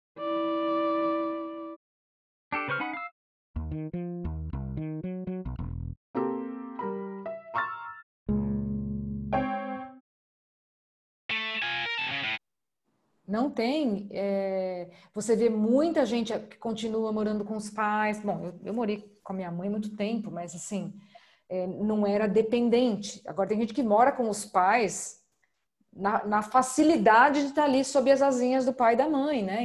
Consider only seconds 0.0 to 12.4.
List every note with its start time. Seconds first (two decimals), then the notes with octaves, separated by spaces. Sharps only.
0.19 E4 D5
2.52 D4 G4 A4
2.68 C#3 B4 C5 C#6 F6
2.80 C#4 D#4 F#5 B5
2.93 F5 E6
3.56 D#2
3.71 D#3
3.93 F3
4.25 D#2
4.53 C2
4.77 D#3
5.04 F#3
5.27 F#3
5.46 B1
5.59 E1
6.15 A#3 C4 G4 A4
6.79 G3 A#4 B5
7.26 E5
7.54 A#5 C6 C#6 E6 F6 A6
8.29 C#2 A#2 G#3
9.33 C4 C#5 G5
11.31 A3
11.62 F4 G#5
11.86 A#4
11.98 C3 A5
12.11 C#3
12.24 A2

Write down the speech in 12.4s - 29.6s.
Não tem. É... Você vê muita gente que continua morando com os pais. Bom, eu, eu morei com a minha mãe muito tempo, mas assim, é, não era dependente. Agora tem gente que mora com os pais na, na, facilidade de estar ali sob as asinhas do pai e da mãe, né?